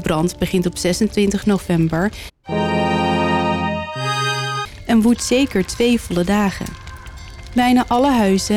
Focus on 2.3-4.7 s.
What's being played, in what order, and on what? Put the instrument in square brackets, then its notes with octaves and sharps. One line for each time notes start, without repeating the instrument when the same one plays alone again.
[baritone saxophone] F2 [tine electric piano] E3 G#3 [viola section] D#5 A#5 [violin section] G5
[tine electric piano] C3 [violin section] G#4 D#6 G6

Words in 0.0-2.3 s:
brand begint op 26 november